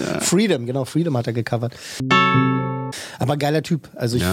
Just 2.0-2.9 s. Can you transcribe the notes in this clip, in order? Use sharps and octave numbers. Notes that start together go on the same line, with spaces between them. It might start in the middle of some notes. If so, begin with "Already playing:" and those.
Already playing: C3
F#3 A4 C#5
C3
C4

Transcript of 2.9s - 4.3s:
Aber geiler Typ. Also ich Ja.